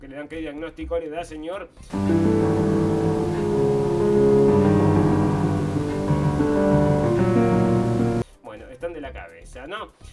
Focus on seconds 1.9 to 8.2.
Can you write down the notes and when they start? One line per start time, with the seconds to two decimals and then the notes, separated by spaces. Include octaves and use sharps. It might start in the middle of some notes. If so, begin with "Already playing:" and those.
1.93 G2
2.09 E3
2.25 A3
2.41 G#1
2.57 G2
2.73 E3
2.89 A3
3.05 G#1
3.20 F3
3.37 G#3
3.53 C#3
3.68 C#3
3.84 F3
4.00 G#3
4.16 C#3
4.32 C#3
4.48 G2
4.65 D#3
4.80 G1
4.96 G1
5.12 G2
5.28 D#3
5.44 G1
5.60 G1
5.76 D3
5.91 G3
6.08 D2
6.23 D2
6.39 D3
6.56 G3
6.71 D2
6.87 D2
7.04 A#2
7.19 F#3
7.36 A#3
7.51 B1
7.67 A#2
7.82 F#3
7.99 A#3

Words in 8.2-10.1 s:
bueno, están de la cabeza, ¿no?